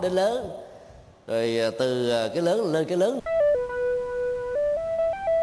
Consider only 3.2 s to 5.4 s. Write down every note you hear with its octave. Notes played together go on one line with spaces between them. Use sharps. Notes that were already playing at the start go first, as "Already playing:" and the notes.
E5
D5
B4
B4
D5
E5
E5
G5
E5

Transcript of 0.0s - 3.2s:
đến lớn. Rồi à, từ à, cái lớn lên cái lớn